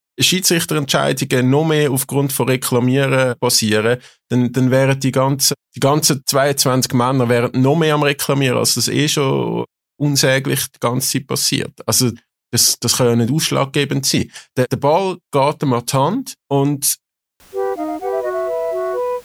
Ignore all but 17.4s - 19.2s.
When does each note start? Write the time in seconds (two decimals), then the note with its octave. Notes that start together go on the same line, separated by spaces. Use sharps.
17.53 G4 B4
17.76 D#4 F5
17.88 F5
18.00 G4 B4 F#5
18.11 E5
18.23 F#4 D#5
18.33 E5
18.47 B4
18.71 F#4
18.93 B4